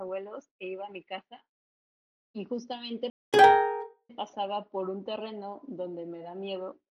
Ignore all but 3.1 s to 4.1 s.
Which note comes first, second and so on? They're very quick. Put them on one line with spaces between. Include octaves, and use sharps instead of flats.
G#4 G5 A#4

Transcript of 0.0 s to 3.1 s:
abuelos e iba a mi casa y justamente